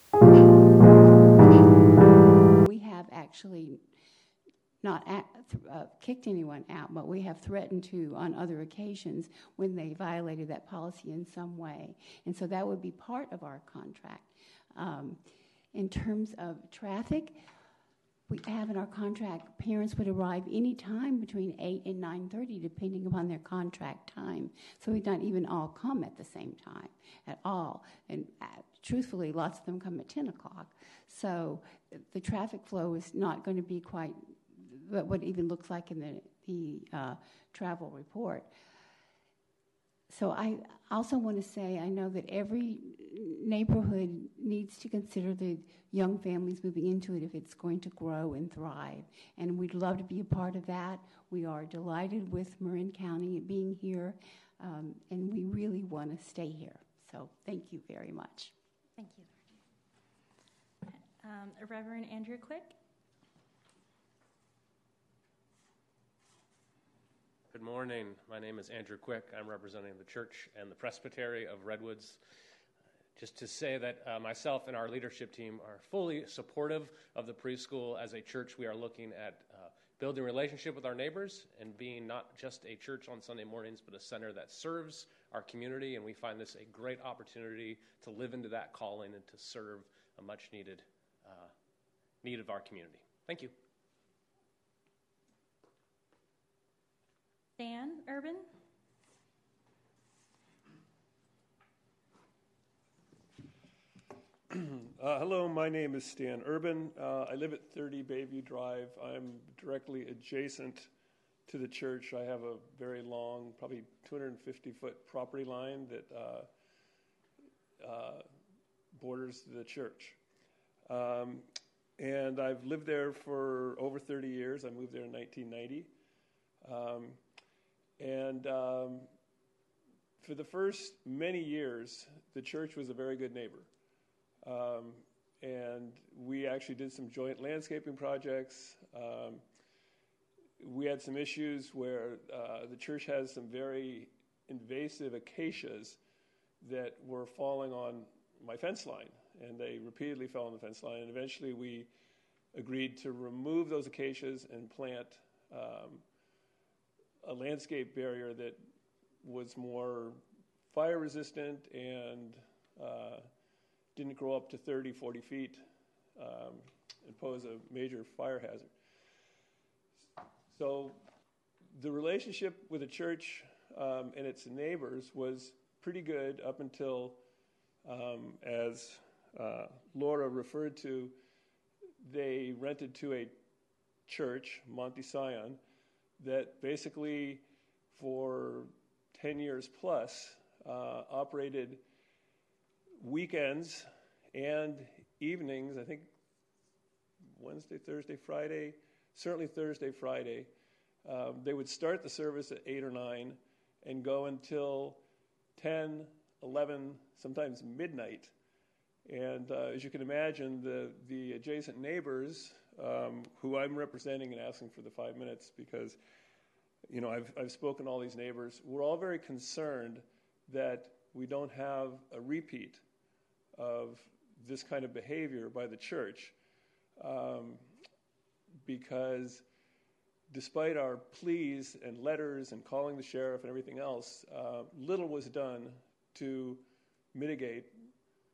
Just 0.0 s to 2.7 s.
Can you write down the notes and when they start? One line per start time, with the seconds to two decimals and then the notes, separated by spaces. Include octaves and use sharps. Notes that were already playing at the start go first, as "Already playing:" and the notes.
0.13 G#4
0.21 A#2 F3 G#3 F4 G4
0.80 A#2 F3 G#3
1.39 G#2 E3 G3
1.97 G#2 E3 G3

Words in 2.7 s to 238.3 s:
we have actually not uh, kicked anyone out, but we have threatened to on other occasions when they violated that policy in some way. And so that would be part of our contract. Um, in terms of traffic, we have in our contract parents would arrive any time between 8 and 9.30 depending upon their contract time so we don't even all come at the same time at all and uh, truthfully lots of them come at 10 o'clock so the traffic flow is not going to be quite what it even looks like in the, the uh, travel report. So I also want to say I know that every neighborhood needs to consider the young families moving into it if it's going to grow and thrive. And we'd love to be a part of that. We are delighted with Marin County being here, um, and we really want to stay here. So thank you very much. Thank you. Um, Reverend Andrew Quick. Good morning. My name is Andrew Quick. I'm representing the church and the presbytery of Redwoods. Just to say that uh, myself and our leadership team are fully supportive of the preschool. As a church, we are looking at uh, building relationship with our neighbors and being not just a church on Sunday mornings, but a center that serves our community. And we find this a great opportunity to live into that calling and to serve a much needed uh, need of our community. Thank you. Stan Urban? Uh, hello, my name is Stan Urban. Uh, I live at 30 Bayview Drive. I'm directly adjacent to the church. I have a very long, probably 250 foot property line that uh, uh, borders the church. Um, and I've lived there for over 30 years. I moved there in 1990. Um, and um, for the first many years, the church was a very good neighbor. Um, and we actually did some joint landscaping projects. Um, we had some issues where uh, the church has some very invasive acacias that were falling on my fence line, and they repeatedly fell on the fence line. And eventually, we agreed to remove those acacias and plant um, a landscape barrier that was more fire resistant and uh, didn't grow up to 30, 40 feet um, and pose a major fire hazard. So the relationship with the church um, and its neighbors was pretty good up until, um, as uh, Laura referred to, they rented to a church, Monte Sion, that basically for 10 years plus uh, operated weekends and evenings, I think Wednesday, Thursday, Friday, certainly Thursday, Friday. Um, they would start the service at 8 or 9 and go until 10, 11, sometimes midnight. And uh, as you can imagine, the, the adjacent neighbors um, who I'm representing and asking for the five minutes because, you know, I've, I've spoken to all these neighbors. We're all very concerned that we don't have a repeat of this kind of behavior by the church um, because despite our pleas and letters and calling the sheriff and everything else, uh, little was done to mitigate